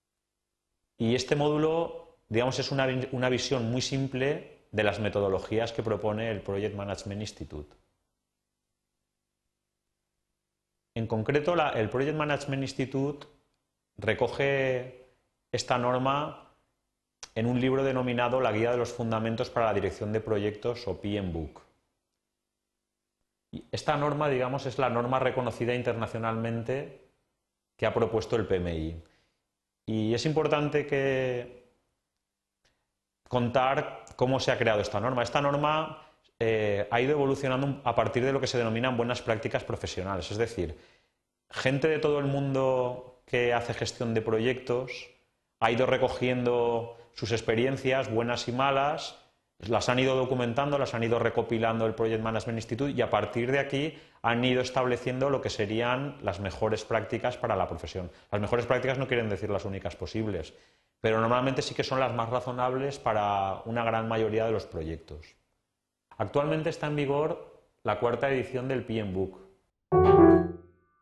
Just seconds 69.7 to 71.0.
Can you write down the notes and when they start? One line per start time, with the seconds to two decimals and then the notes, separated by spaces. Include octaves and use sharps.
69.92 F2 F#4
70.05 F2 G4
70.18 E4 F#4